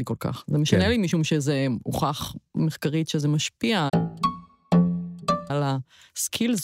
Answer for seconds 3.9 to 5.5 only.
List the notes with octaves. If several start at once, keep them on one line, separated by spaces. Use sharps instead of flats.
A1
C#6
F2
D5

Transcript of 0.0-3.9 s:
כל כך? זה משנה כן. לי משום שזה הוכח מחקרית שזה משפיע